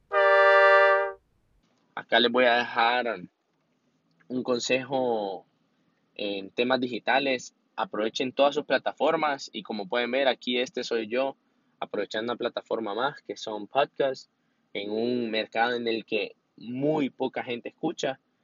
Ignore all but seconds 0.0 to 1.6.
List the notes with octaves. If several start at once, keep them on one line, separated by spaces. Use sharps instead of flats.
G4 A#4 D5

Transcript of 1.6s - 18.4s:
Acá les voy a dejar un consejo en temas digitales. Aprovechen todas sus plataformas y como pueden ver aquí este soy yo aprovechando una plataforma más que son podcasts en un mercado en el que muy poca gente escucha,